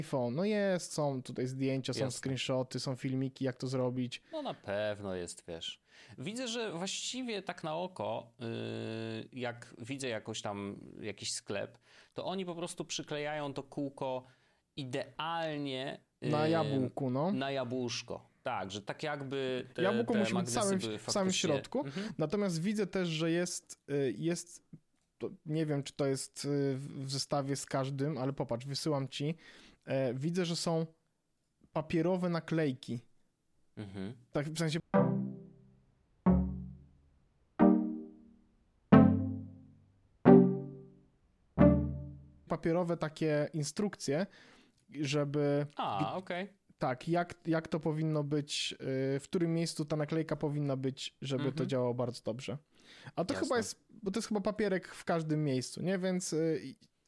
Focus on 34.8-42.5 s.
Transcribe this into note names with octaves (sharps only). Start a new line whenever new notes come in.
C3 E3 G3
D2 C#3 F#3
G3 A#3 D#4 G4
G2 D3 F#3 A3 C4
C#3 F#3 B3 D4 G4
D#2 C#3 F#3 A3 D4